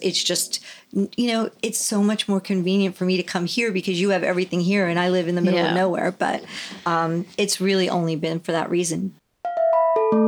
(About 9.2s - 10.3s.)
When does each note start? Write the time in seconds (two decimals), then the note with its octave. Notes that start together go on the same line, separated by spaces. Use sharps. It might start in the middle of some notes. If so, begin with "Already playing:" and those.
9.45 F5
9.57 E5
9.73 B5
9.96 A4
10.12 A3